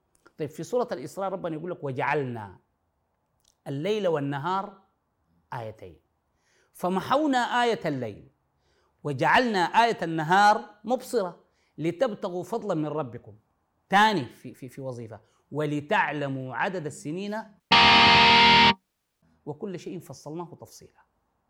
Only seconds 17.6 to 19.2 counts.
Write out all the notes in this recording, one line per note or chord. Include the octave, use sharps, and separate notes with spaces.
G3 A#3